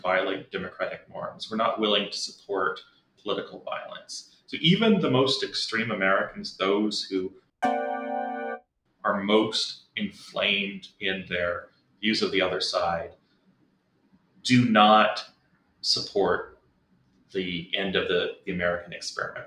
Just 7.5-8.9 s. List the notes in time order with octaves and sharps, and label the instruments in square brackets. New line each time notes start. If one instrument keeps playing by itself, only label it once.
[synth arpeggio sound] A#3 C4 D5 F#5 G5